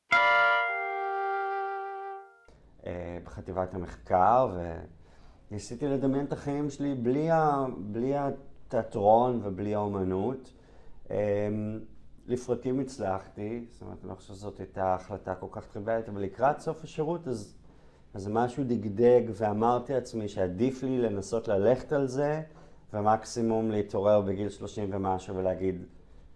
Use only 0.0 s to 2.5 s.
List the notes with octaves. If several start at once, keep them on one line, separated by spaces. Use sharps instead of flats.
A#4 D5 F5 B5
G4